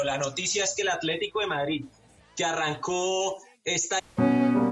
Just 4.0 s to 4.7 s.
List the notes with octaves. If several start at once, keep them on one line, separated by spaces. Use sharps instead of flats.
B2 C#4
G3 A#3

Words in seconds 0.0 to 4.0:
la noticia es que el Atlético de Madrid, que arrancó esta